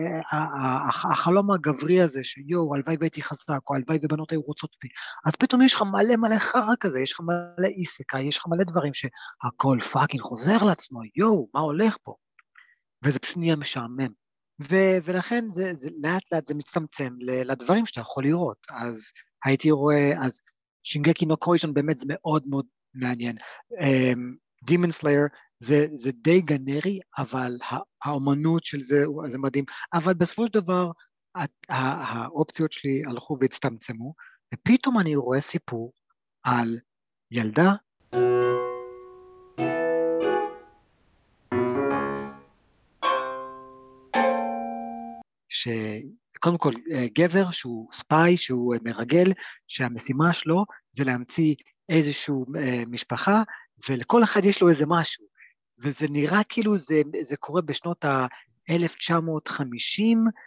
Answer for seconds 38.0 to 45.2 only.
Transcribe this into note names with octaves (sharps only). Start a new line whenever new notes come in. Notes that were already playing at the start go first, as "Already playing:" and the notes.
B2 F#4
C6
E3 B3 A4
F#4 G#4 D5
B2
C#3
C#2
C3 C5 C#6
A#3 C#4 A4 C5 G5